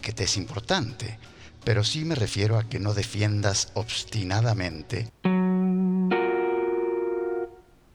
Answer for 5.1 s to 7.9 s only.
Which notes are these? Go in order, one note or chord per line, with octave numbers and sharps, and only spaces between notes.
F#3
F4 F#4 A#4